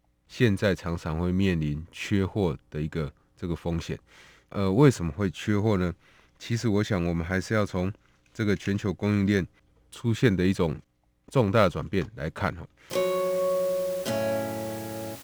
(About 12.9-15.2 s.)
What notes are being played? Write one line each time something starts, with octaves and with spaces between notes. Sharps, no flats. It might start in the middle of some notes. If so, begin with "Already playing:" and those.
F3 F#3 C#5
F#2 A2 C#3 C#4 E4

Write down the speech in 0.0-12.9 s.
现在常常会面临缺货的一个这个风险，呃，为什么会缺货呢？其实我想，我们还是要从这个全球供应链出现的一种重大转变来看哈。